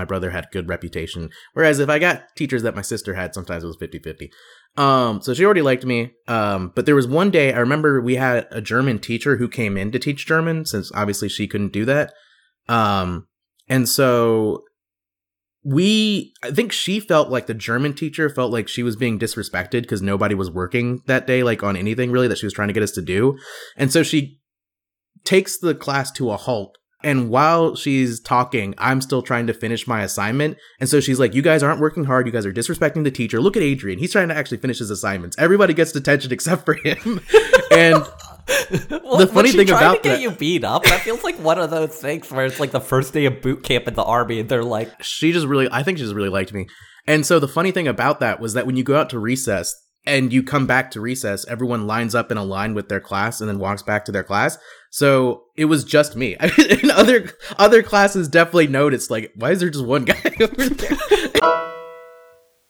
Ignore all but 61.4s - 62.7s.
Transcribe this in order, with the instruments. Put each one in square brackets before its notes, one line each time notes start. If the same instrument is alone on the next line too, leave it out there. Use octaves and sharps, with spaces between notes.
[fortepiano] B4 E5 B5 C#6 F6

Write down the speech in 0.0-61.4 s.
brother had good reputation. Whereas if i got teachers that my sister had sometimes it was 50-50 um so she already liked me um but there was one day i remember we had a german teacher who came in to teach german since obviously she couldn't do that. Um and so we i think she felt like the german teacher felt like she was being disrespected because nobody was working that day like on anything really that she was trying to get us to do. And so she takes the class to a halt and while she's talking i'm still trying to finish my assignment. And so she's like you guys aren't working hard. You guys are disrespecting the teacher. Look at adrian. He's trying to actually finish his assignments. Everybody gets detention except for him. And Well, The funny thing trying about to get that- you beat up. That feels like one of those things where it's like the first day of boot camp in the army, and they're like, she just really i think she just really liked me. And so the funny thing about that was that when you go out to recess and you come back to recess everyone lines up in a line with their class and then walks back to their class. So it was just me. And other other classes definitely noticed like why is there just one guy over there